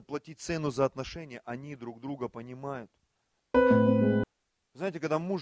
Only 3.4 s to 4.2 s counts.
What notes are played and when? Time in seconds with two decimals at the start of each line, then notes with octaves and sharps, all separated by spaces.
3.54 C4 B4
3.70 A2
3.86 C4
4.01 G#3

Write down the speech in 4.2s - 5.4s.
Знаете, когда муж